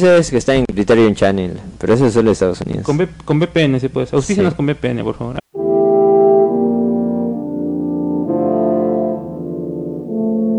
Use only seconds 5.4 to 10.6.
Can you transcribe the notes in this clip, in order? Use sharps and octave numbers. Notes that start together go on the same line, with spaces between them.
E2 D3 A3 E4 G4
F2 D3 G3 A#3
F2 D3 G3 A#3 D4
G2 D3 F3 A3 E4
E2 D3 F3
C#2 C#3 F3 A3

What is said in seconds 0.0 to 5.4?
sí es que está en Criterion Channel, pero eso es solo de Estados Unidos. Con, con VPN se puede. Auspícenos con VPN, por favor.